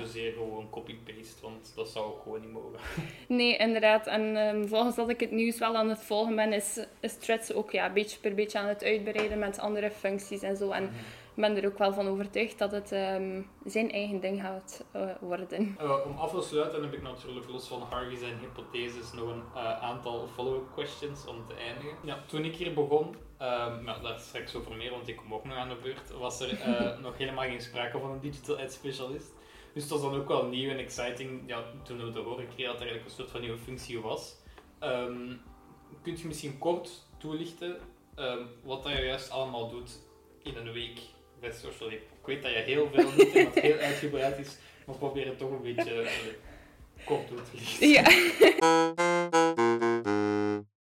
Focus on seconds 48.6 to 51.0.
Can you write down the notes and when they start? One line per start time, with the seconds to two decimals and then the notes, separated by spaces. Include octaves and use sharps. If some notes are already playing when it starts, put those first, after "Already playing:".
48.62 E3
48.98 F3
49.33 E3
49.58 A#2
49.81 A#2
50.05 G#2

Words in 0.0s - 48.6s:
niet zozeer gewoon copy-paste, want dat zou ook gewoon niet mogen. Nee, inderdaad. En ehm, volgens dat ik het nieuws wel aan het volgen ben, is, is Threads ook ja, beetje per beetje aan het uitbreiden met andere functies en zo. En ik ben er ook wel van overtuigd dat het ehm, zijn eigen ding gaat eh, worden. Eh, om af te sluiten heb ik natuurlijk los van Harvey zijn hypotheses nog een eh, aantal follow-up questions om te eindigen. Ja, toen ik hier begon, ehm ja, daar straks over meer, want ik kom ook nog aan de beurt, was er eh, nog helemaal geen sprake van een digital ad specialist. Dus het was dan ook wel nieuw en exciting ja, toen we te horen kregen dat er eigenlijk een soort van nieuwe functie was. Ehm kunt je misschien kort toelichten ehm, wat dat je juist allemaal doet in een week bij Social? Ik weet dat je heel veel doet en dat het heel uitgebreid is, maar probeer het toch een beetje eh, te lichten. Ja,